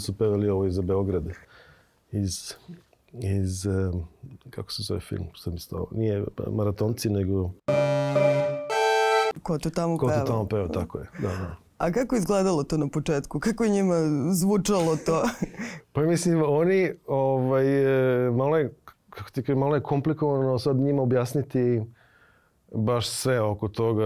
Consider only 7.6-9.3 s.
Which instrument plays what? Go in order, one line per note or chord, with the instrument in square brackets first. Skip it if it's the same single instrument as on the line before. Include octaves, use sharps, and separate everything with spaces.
[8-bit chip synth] C#3 [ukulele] D5
[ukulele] D5
[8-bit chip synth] A4 E5 G5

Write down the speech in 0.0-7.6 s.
su pevali ovo iza Beograde. Iz, iz, kako se zove film, sam isto, nije maratonci, nego...